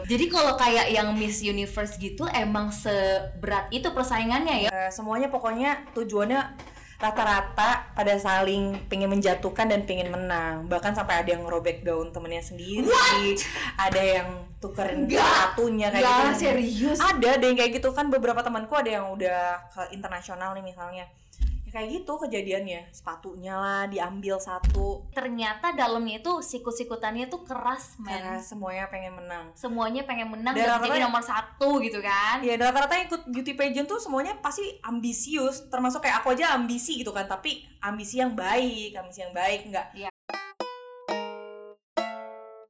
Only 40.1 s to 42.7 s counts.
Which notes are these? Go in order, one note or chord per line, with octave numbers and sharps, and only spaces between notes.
G4 G#5
B4
G#3 A#4
A3 C#5 E5 F5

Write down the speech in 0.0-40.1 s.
jadi kalau kayak yang Miss Universe gitu emang seberat itu persaingannya ya. Eh, semuanya pokoknya tujuannya rata-rata pada saling pengen menjatuhkan dan pengen menang. Bahkan sampai ada yang ngerobek gaun temennya sendiri. Ada yang tukerin sepatunya kayak Enggak, gitu. serius? ada deh yang kayak gitu kan. Beberapa temanku ada yang udah ke internasional nih misalnya. ya kayak gitu kejadiannya sepatunya lah diambil satu Ternyata dalamnya itu sikut-sikutannya tuh keras, karena men. semuanya pengen menang Semuanya pengen menang Dan dan rata-rata- jadi nomor satu gitu kan. Ya dan rata-rata ikut beauty pageant tuh semuanya pasti ambisius, termasuk kayak aku aja ambisi gitu kan, tapi ambisi yang baik, ambisi yang baik, nggak Iya.